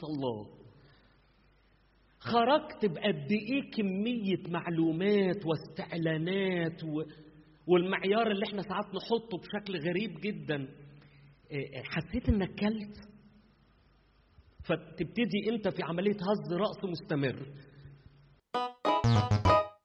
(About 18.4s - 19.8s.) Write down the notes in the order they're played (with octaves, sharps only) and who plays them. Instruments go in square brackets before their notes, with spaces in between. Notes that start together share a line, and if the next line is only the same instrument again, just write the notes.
[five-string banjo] B3
E4 G#4 D#5
[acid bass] A#2
[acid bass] G#2 [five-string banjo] B3
[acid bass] G#2
[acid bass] F#2 [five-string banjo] E4 G#4 D#5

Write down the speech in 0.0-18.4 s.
الله. خرجت بقد إيه كمية معلومات واستعلانات و... والمعيار اللي إحنا ساعات نحطه بشكل غريب جدا. حسيت انك كلت فتبتدي أنت في عملية هز رأس مستمر.